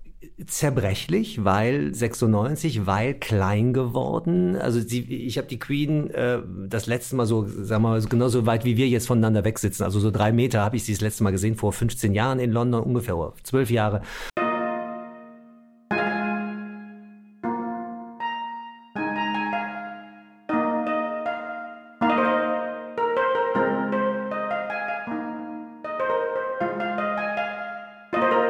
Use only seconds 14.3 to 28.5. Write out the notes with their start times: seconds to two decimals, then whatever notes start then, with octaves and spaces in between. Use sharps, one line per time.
14.37 A#3 F4 D#5
15.91 G#3 F4 G#5
15.98 F5
16.07 G#5
17.44 A#3 F4
18.20 A#5
18.96 G#3 D#4 G#5
19.16 A#5
19.34 G#5
19.53 F5
20.49 A#3 D#4 D#5
20.87 D#5
21.26 F5
22.01 A#3 D#4 F5
22.10 D#5
22.18 C5
22.25 D#5
22.98 A#4
23.17 C5
23.35 A#4
23.55 G#3 C4 F4 A#4
23.92 C5
24.31 D#5
24.51 F5
24.70 G#5
24.88 F5
25.07 A#3 D#4
25.84 D#5
26.00 C5
26.10 A#4
26.36 C5
26.60 G#3 F4 F5
26.80 F5
26.98 D#5
27.18 G#5
27.37 F5
28.13 A#3 F4 D#5
28.22 C5
28.31 A#4